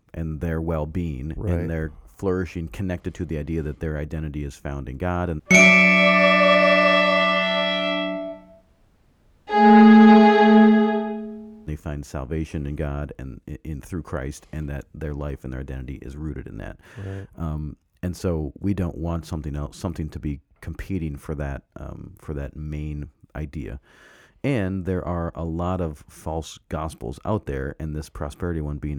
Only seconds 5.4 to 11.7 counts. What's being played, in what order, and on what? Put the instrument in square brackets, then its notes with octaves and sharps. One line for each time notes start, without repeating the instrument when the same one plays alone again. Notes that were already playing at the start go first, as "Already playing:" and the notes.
[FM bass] F#3 [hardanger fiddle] D4 E5 [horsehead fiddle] D5 [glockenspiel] C#7 D7
[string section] A3 G#4